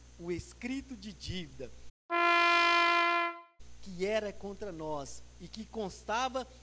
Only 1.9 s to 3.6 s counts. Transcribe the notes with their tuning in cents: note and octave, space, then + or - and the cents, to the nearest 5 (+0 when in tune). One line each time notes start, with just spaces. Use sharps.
F4 -30